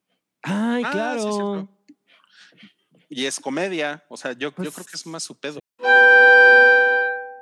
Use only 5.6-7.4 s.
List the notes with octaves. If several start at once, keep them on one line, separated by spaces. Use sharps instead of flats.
B4 G5